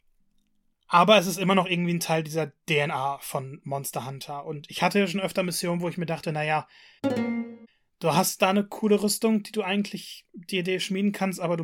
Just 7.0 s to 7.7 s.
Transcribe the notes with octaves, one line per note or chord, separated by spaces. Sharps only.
C#4
B3
A#3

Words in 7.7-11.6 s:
du hast da eine coole Rüstung, die du eigentlich die Idee schmieden kannst, aber du